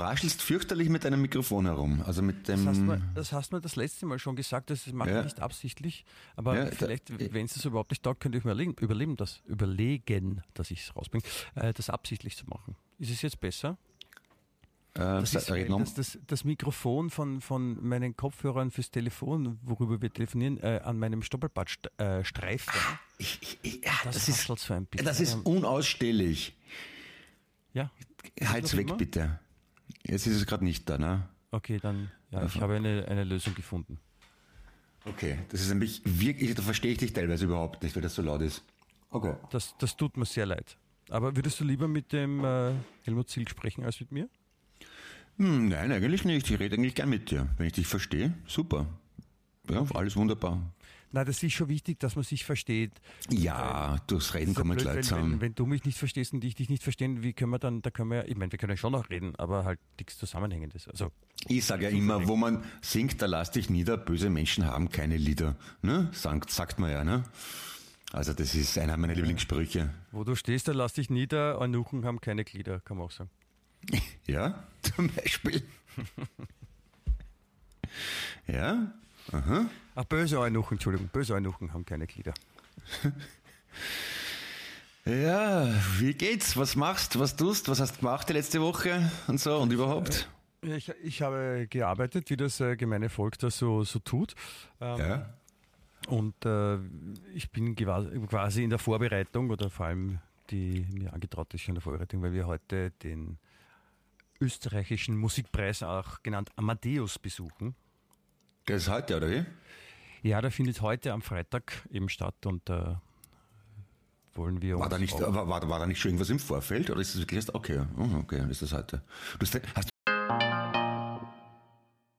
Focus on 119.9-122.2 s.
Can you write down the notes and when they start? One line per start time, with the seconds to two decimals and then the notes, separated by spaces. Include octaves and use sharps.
120.07 G#3 C5
120.30 A#2
120.40 D5
120.52 F3
120.74 A#2 D#5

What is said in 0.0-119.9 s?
raschelst fürchterlich mit deinem Mikrofon herum. Also mit dem. Das hast, du, das hast mir das letzte Mal schon gesagt, das mache Ja. ich nicht absichtlich, aber Ja, vielleicht, wenn es das überhaupt nicht taugt, könnte ich mir überlegen, überleben, das, überlegen, dass ich es rausbringe, äh, das absichtlich zu machen. Ist es jetzt besser? äh, Das, ist, das, das, das Mikrofon von, von meinen Kopfhörern fürs Telefon, worüber wir telefonieren, äh, an meinem Stoppelbad st äh, streift. ja. ich, ich, ja, Das das, ist, so ein bisschen. das ist unausstehlich. Ja. Halt's weg, bitte. Jetzt ist es gerade nicht da, ne? Okay, dann, ja, ich habe eine, eine Lösung gefunden. Okay, das ist nämlich wirklich, da verstehe ich dich teilweise überhaupt nicht, weil das so laut ist. Okay. Das, das tut mir sehr leid. Aber würdest du lieber mit dem äh, Helmut Zilk sprechen als mit mir? Hm, nein, eigentlich nicht. Ich rede eigentlich gern mit dir. Wenn ich dich verstehe, super. Ja, alles wunderbar. Na, das ist schon wichtig, dass man sich versteht. Ja, durchs Reden kommen wir blöd, gleich zusammen. wenn, wenn du mich nicht verstehst und ich dich nicht verstehen, wie können wir dann, da können wir, ja- ich meine, wir können ja schon noch reden, aber halt nichts Zusammenhängendes. Also, Ich sage ja immer, wo man singt, da lass dich nieder, böse Menschen haben keine Lieder. Ne? Sagt, sagt man ja, ne? Also das ist einer meiner Lieblingssprüche. Wo du stehst, da lass dich nieder, Eunuchen haben keine Glieder, kann man auch sagen. Ja, zum Beispiel. ja, aha. Ach, böse Eunuchen, Entschuldigung, böse Eunuchen haben keine Glieder. Ja, wie geht's? Was machst? Was tust? Was hast du gemacht die letzte Woche und so und überhaupt? Ich, ich habe gearbeitet, wie das äh, gemeine Volk das so, so tut. Ähm, Ja. Und äh, ich bin quasi in der Vorbereitung oder vor allem die mir angetraut ist schon in der Vorbereitung, weil wir heute den österreichischen Musikpreis, auch genannt Amadeus, besuchen. Das ist heute, oder wie? Ja, der findet heute am Freitag eben statt und äh, wollen wir War da, nicht, auch- war, war, war da nicht schon irgendwas im Vorfeld? Oder ist das wirklich erst? Okay, oh, okay, ist das heute. Du hast, hast